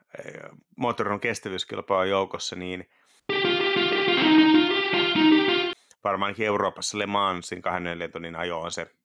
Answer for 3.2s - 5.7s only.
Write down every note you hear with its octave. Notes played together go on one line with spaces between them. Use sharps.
G4
F4
G4
F4
G4
F4
C4
D#4
D#4
F4
G4
F4
D#4
G4
F4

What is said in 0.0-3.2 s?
moottorin kestävyyskilpailun joukossa, niin